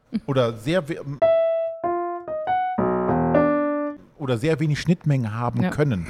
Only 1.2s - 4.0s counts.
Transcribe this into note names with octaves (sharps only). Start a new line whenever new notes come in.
E5
F4
D#5
F#5
B1
E1
D4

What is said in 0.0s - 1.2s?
Oder sehr, we-